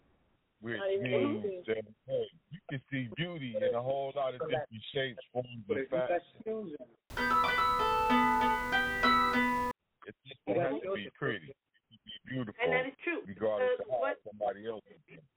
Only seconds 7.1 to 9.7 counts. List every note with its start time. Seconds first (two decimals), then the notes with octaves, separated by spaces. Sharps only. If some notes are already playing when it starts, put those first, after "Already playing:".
7.17 B3 G6
7.30 E6
7.44 B3 D6
7.58 E6
7.79 A4
8.10 B3
8.41 B3
8.72 G4
9.03 B3 E6
9.33 B3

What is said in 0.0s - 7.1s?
which means that hey, you can see beauty in a whole lot of different shapes, forms, and fashions.